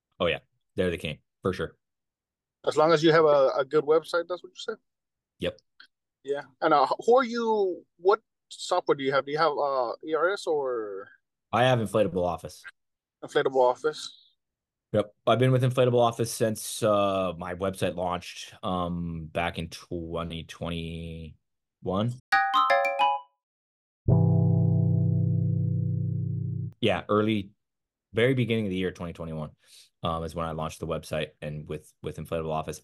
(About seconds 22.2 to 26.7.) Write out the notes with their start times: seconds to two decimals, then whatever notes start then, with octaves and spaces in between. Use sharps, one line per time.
22.32 G5 D#6 F#6 G#6 A#6
22.54 C6 D#6 E6
22.70 C#5 F5 G5 G#6 A6
22.85 D7
22.99 G#5 B5
24.08 G#2 C3 E3